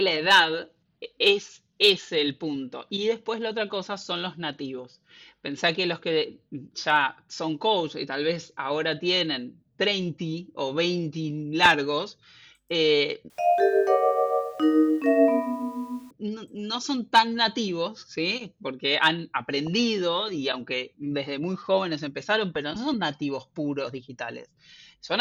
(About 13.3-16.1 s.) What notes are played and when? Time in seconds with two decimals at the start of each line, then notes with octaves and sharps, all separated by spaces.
13.38 D#5 F5
13.58 G4 A4 D#5
13.87 A#4 C#5 D#5 F#5 D6
14.60 D#4 A#4
15.02 C#4 A#4 E5
15.28 B3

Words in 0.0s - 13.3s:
la edad es es el punto. Y después la otra cosa son los nativos. Pensá que los que ya son coach y tal vez ahora tienen 30 o 20 largos, eh,